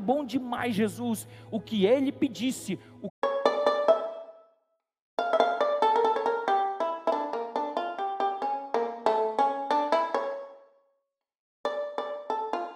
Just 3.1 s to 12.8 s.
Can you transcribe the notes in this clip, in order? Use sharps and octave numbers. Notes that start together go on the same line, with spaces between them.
C#5
D5
D5
E5
F5
E5
F5
D5
A4
A#4
A4
C#5
A#4
G4
E4
E4
D4
A#3
D4
F4
G4
G4
C#4
A#3
A3
C#4
D4
E4
C#5
D5
D5
A4
F4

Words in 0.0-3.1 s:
bom demais, Jesus. O que ele pedisse, o